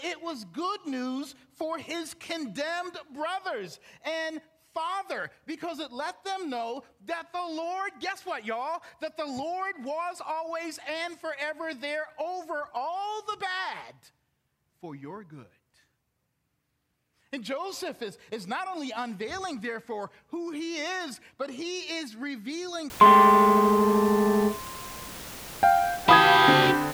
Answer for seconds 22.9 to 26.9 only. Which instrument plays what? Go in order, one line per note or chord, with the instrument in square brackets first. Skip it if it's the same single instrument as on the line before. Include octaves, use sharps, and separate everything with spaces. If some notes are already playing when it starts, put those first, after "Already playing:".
[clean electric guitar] G#3 A3 G4 [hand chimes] C6
[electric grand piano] F5 G5
[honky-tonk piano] E3 F5 [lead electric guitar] F#4 A5 [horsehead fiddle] G4 [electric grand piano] B5 D#6 G#6
[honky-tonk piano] D3 C4